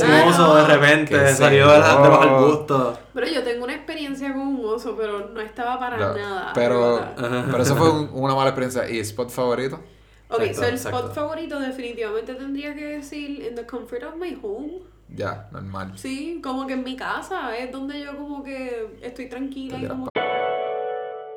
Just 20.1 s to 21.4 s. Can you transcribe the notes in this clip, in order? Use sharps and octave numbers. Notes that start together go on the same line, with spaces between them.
A4 B4 C#5 D5 E5 F#5